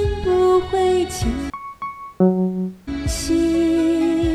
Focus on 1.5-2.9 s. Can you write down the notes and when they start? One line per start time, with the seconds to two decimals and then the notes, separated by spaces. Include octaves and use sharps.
1.54 C#6
1.82 C#6
2.20 F#3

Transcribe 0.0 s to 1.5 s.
不会清